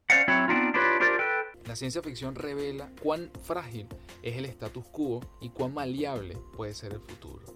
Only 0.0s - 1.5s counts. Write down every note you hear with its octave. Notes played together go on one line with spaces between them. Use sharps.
C#4 C5 D5 F5 F#5
F#3 C4 E4 C#5
B3 C4 D4 D#4 F4
D4 E4 F4 G4 B4 C#5
D4 F4 G4 A#4 C5 D5
A4 B4 G5